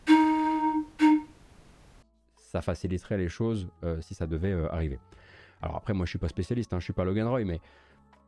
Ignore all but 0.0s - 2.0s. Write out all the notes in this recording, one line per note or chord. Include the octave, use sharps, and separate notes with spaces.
D#4
D#4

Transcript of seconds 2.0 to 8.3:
ça faciliterait les choses euh, si ça devait euh, arriver. Alors après, moi je suis pas spécialiste, hein, je suis pas Logan Roy, mais